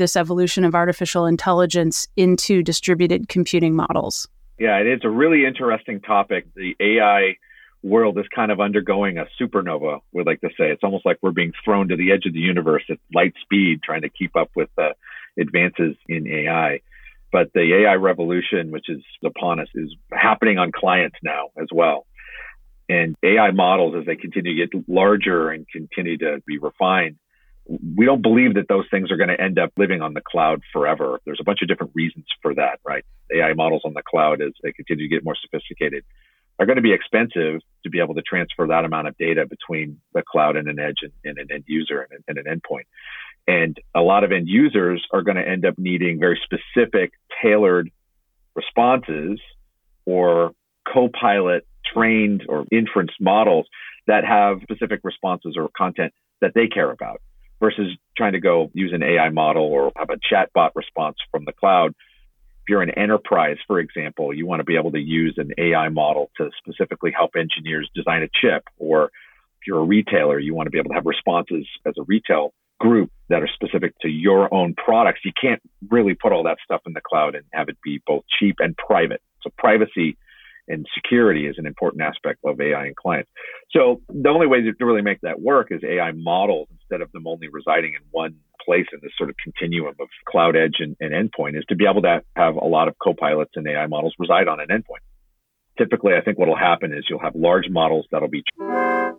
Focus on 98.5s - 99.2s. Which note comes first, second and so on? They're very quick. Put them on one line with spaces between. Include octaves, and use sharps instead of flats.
E4 G3 G#4 B3 C5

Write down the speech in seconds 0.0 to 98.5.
this evolution of artificial intelligence into distributed computing models. Yeah, it is a really interesting topic. The AI world is kind of undergoing a supernova, we like to say. It's almost like we're being thrown to the edge of the universe at light speed, trying to keep up with the advances in AI. But the AI revolution, which is upon us, is happening on clients now as well. And AI models, as they continue to get larger and continue to be refined, we don't believe that those things are going to end up living on the cloud forever. There's a bunch of different reasons for that, right? AI models on the cloud, as they continue to get more sophisticated, are going to be expensive to be able to transfer that amount of data between the cloud and an edge and, and an end user and, and an endpoint. And a lot of end users are going to end up needing very specific, tailored responses or co-pilot trained or inference models that have specific responses or content that they care about versus trying to go use an AI model or have a chatbot response from the cloud. If you're an enterprise, for example, you want to be able to use an AI model to specifically help engineers design a chip. Or if you're a retailer, you want to be able to have responses as a retail group that are specific to your own products. You can't really put all that stuff in the cloud and have it be both cheap and private. So privacy and security is an important aspect of AI and clients. So the only way to really make that work is AI models instead of them only residing in one place in this sort of continuum of cloud edge and, and endpoint is to be able to have a lot of co-pilots and AI models reside on an endpoint. Typically, I think what will happen is you'll have large models that'll be